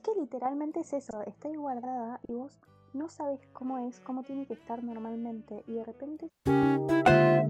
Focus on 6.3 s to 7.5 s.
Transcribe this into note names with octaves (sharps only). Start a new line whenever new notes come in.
C#3 C#4 G4 A#4
D#4
E4 E5
D3 G#3 A#3 F4 C5 E5 F#5